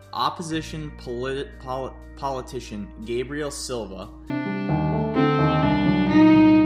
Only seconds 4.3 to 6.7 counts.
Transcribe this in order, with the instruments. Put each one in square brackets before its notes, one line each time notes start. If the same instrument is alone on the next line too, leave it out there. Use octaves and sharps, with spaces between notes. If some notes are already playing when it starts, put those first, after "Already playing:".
Already playing: [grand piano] C3 [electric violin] D4
[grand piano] G3
D#2
A3
[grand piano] D3 [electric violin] C4
[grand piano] D#2
[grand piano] C2 [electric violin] D4
[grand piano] F#3
[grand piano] A#2 [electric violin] D#4
[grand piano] C2